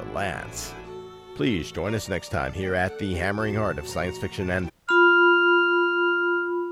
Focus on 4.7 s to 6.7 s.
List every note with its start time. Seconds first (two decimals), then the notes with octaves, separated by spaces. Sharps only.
4.89 F4 B5 F6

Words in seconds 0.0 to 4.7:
Lance. Please join us next time here at the hammering heart of science fiction and